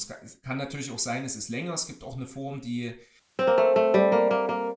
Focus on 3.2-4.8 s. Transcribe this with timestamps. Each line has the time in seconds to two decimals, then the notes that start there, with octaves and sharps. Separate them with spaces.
3.39 C4
3.47 A#3
3.58 A3
3.76 A3
3.94 G3
4.12 A#3
4.31 A#3
4.49 A#3